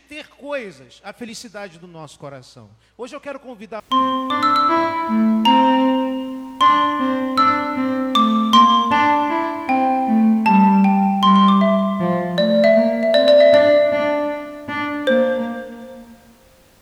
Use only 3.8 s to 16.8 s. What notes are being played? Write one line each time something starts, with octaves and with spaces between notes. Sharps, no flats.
C4 C6
D4 D6
E6
E6
E4
A3
C4 A#5
D4 C6
C4
D4 E6
C4
A3 D6
A#3 C6
D4 A5
E4
C4 G5
A3
G3 A5
G5
G3 C6
C6
D6
E5
F3
A3 D5
E5
A#3
E5
C4 D5
D5
E5
D4 D5
D4
D4
A#3 C5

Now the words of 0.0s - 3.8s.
ter coisas, a felicidade do nosso coração. Hoje eu quero convidar